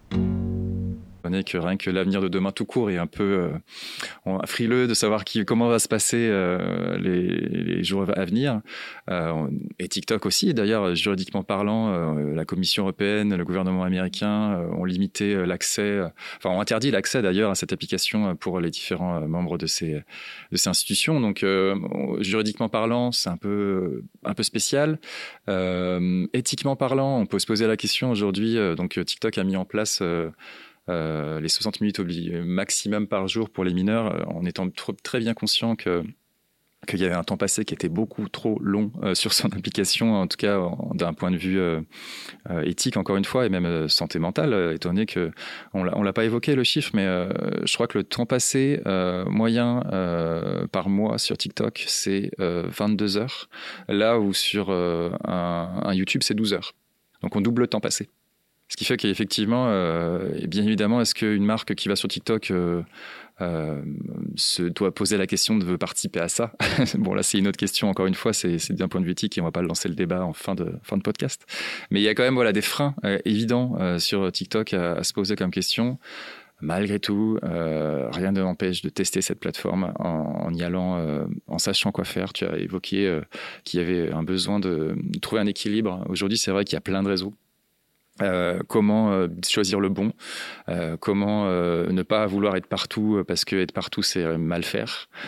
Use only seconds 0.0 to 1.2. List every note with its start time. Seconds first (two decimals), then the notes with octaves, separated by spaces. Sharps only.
0.11 F#1 F#2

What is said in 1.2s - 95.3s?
donné que rien que l'avenir de demain tout court est un peu euh, frileux de savoir qui, comment va se passer euh, les, jours à venir. Et TikTok aussi, d'ailleurs, juridiquement parlant, la Commission européenne, le gouvernement américain ont limité l'accès, enfin ont interdit l'accès d'ailleurs à cette application pour les différents membres de ces, de ces institutions. Donc, juridiquement parlant, c'est un peu, un peu spécial. éthiquement parlant, on peut se poser la question aujourd'hui. Euh, donc euh, TikTok a mis en place euh, les 60 minutes maximum par jour pour les mineurs, en étant très bien conscient que qu'il y avait un temps passé qui était beaucoup trop long sur son application, en tout cas d'un point de vue éthique encore une fois et même santé mentale, étant donné que on l'a pas évoqué le chiffre, mais je crois que le temps passé moyen par mois sur TikTok c'est 22 heures, là où sur un YouTube c'est 12 heures. Donc on double le temps passé. Ce qui fait qu'effectivement, euh, bien évidemment, est-ce qu'une marque qui va sur TikTok euh, euh, se doit poser la question de participer à ça? Bon, là, c'est une autre question. Encore une fois, c'est d'un point de vue éthique et on va pas lancer le débat en fin de fin de podcast. Mais il y a quand même voilà des freins euh, évidents sur TikTok à, se poser comme question. Malgré tout, euh, rien ne m'empêche de tester cette plateforme en, y allant, euh, en sachant quoi faire. Tu as évoqué euh, qu'il y avait un besoin de trouver un équilibre. Aujourd'hui, c'est vrai qu'il y a plein de réseaux euh, comment euh, choisir le bon, euh, comment euh, ne pas vouloir être partout parce que être partout c'est mal faire?